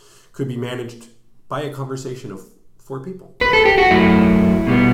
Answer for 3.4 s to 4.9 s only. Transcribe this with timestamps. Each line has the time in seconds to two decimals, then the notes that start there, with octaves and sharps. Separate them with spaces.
3.41 B4
3.53 A4
3.65 G4
3.78 F#4
3.91 F#2 F#3 A3 E4
4.67 B2 G3 B3